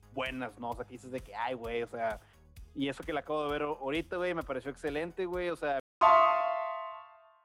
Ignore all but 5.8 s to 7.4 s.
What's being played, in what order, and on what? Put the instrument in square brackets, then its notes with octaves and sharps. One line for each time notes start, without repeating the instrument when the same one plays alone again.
[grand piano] E5 F5 A5 C6 C#6 D#6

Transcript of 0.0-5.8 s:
buenas, ¿no? O sea, que dices de que, ay, güey, o sea, y eso que la acabo de ver ahorita, güey, me pareció excelente, güey, o sea,